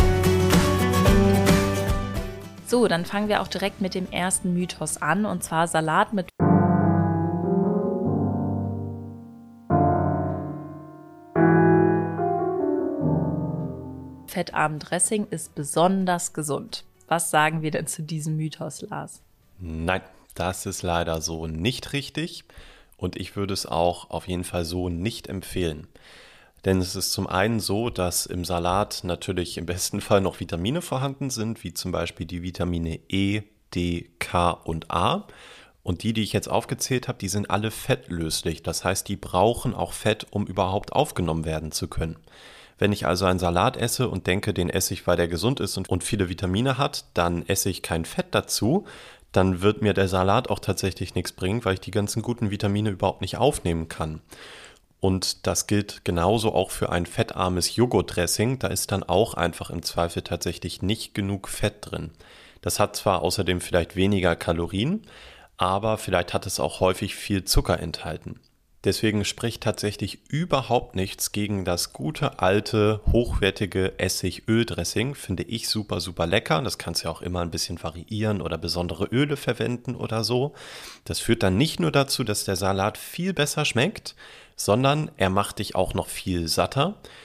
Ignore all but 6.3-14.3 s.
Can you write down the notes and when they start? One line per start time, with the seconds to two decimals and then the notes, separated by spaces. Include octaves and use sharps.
6.40 G2 D3 F3
6.81 E3
7.22 F3
7.43 F3 G3
7.63 F#3 G#3
7.84 G#3 A#3
8.05 G2 D3 A#3 C4
9.70 F#2 D3 D#4 F4
11.35 G#2 E3 E4 F#4
12.18 F4 G4
12.38 E4 F#4
12.60 D4 E4
12.80 C#4 D#4
13.01 F2 C3 D#3 C4 D4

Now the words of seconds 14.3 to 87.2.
fettarmem Dressing ist besonders gesund. Was sagen wir denn zu diesem Mythos, Lars? Nein, das ist leider so nicht richtig und ich würde es auch auf jeden Fall so nicht empfehlen. Denn es ist zum einen so, dass im Salat natürlich im besten Fall noch Vitamine vorhanden sind, wie zum Beispiel die Vitamine E, D, K und A. Und die, die ich jetzt aufgezählt habe, die sind alle fettlöslich. Das heißt, die brauchen auch Fett, um überhaupt aufgenommen werden zu können. Wenn ich also einen Salat esse und denke, den esse ich, weil der gesund ist und, viele Vitamine hat, dann esse ich kein Fett dazu, dann wird mir der Salat auch tatsächlich nichts bringen, weil ich die ganzen guten Vitamine überhaupt nicht aufnehmen kann. Und das gilt genauso auch für ein fettarmes Joghurtdressing. Da ist dann auch einfach im Zweifel tatsächlich nicht genug Fett drin. Das hat zwar außerdem vielleicht weniger Kalorien, aber vielleicht hat es auch häufig viel Zucker enthalten. Deswegen spricht tatsächlich überhaupt nichts gegen das gute, alte, hochwertige Essig-Öl-Dressing. Finde ich super, super lecker. Das kannst du ja auch immer ein bisschen variieren oder besondere Öle verwenden oder so. Das führt dann nicht nur dazu, dass der Salat viel besser schmeckt, sondern er macht dich auch noch viel satter.